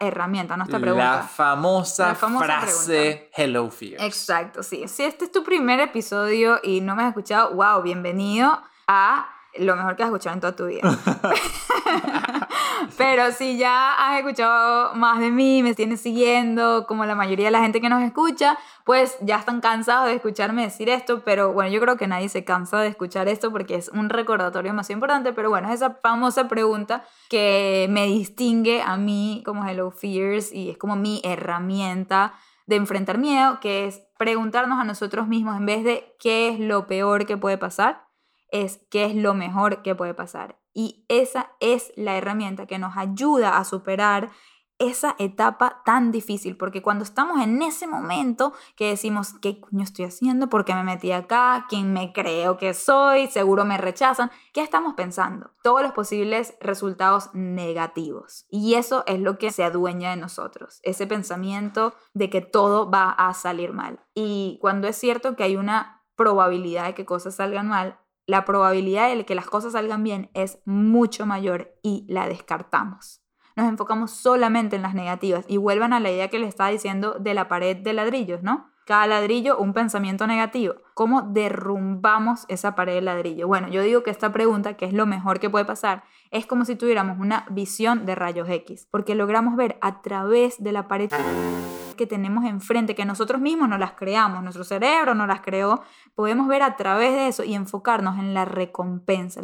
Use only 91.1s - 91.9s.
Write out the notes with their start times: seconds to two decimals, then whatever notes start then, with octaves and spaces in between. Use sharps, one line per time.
91.12 D3
91.18 C#3
91.23 F2